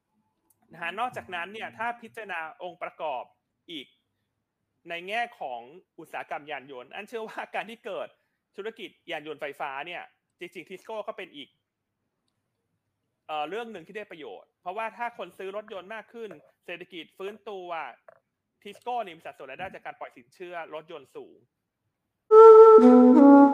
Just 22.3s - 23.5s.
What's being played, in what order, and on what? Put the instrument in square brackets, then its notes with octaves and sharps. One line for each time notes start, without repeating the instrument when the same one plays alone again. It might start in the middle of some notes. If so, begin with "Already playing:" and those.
Already playing: [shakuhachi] A4
B3
D#4
C#4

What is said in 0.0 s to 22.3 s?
นะฮะนอกจากนั้นเนี่ยถ้าพิจารณาองค์ประกอบอีกในแง่ของอุตสาหกรรมยานยนต์ อันเชื่อว่าการที่เกิดธุรกิจยานยนต์ไฟฟ้าเนี่ยจริงๆทิสโก้ก็เป็นอีกเอ่อเรื่องหนึ่งที่ได้ประโยชน์ เพราะว่าถ้าคนซื้อรถยนต์มากขึ้นเศรษฐกิจฟื้นตัวทิสโก้นี่มีสัดส่วนรายได้จากการปล่อยสินเชื่อรถยนต์สูง